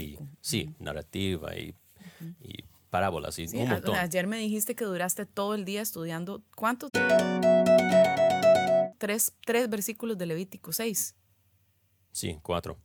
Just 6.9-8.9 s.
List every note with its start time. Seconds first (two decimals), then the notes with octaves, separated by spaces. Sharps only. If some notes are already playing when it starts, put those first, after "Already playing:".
6.94 C#3 F#3 B3 B4
7.09 E5
7.19 D5
7.43 E5
7.66 E5
7.78 F#5
7.89 C#3 F#3 B3 E5
8.04 F#5
8.17 E5
8.30 F#5
8.42 E5
8.55 F#5
8.67 E5